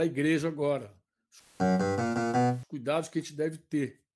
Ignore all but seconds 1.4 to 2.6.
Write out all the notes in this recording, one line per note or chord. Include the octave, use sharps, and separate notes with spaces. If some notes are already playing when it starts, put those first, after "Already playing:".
F#2
G2
A#2
A#2
B2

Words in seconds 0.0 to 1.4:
igreja agora, os